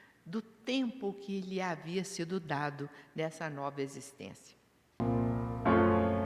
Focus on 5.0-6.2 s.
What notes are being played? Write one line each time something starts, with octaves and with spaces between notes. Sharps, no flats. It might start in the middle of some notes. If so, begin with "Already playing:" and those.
Already playing: C2 A#2 F3
F#2 F3 A3 C#4 F4